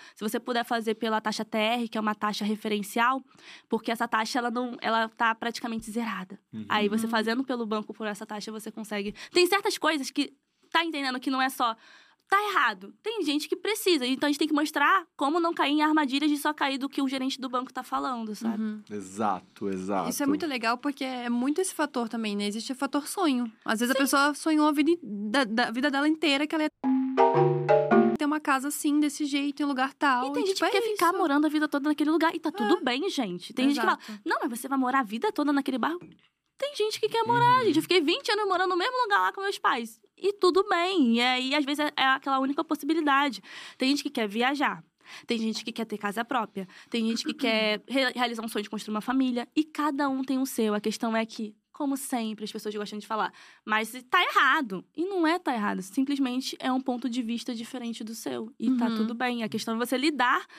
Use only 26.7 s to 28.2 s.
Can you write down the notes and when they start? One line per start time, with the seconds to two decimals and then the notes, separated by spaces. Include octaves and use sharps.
26.84 C4
27.17 G4 A#4 E5 G5 G#5 A#5
27.34 D3 F4 F#4 G5
27.69 A4 D5 D#5 G#5
27.91 A3 A#3 F4 G4